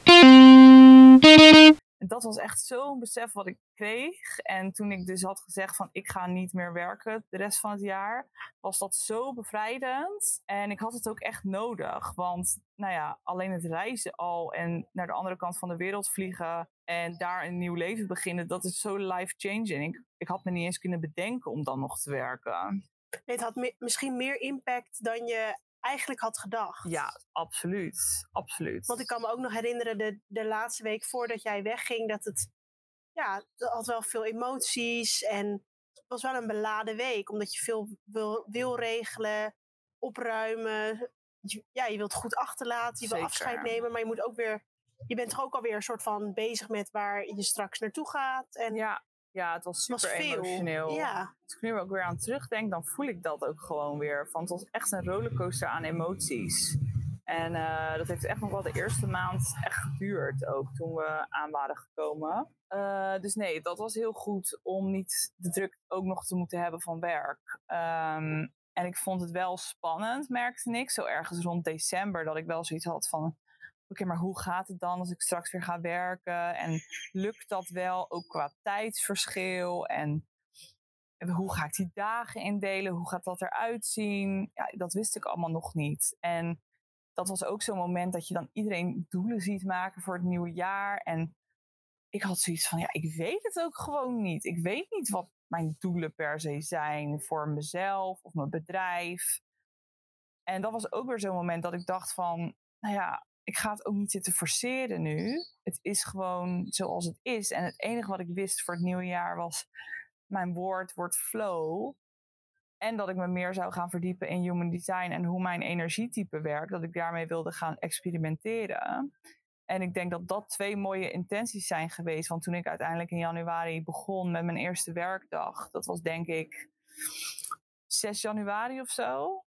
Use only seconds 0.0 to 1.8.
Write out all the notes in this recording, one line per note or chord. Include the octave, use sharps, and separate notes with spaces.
F4
C4
D#4
D#4
D#4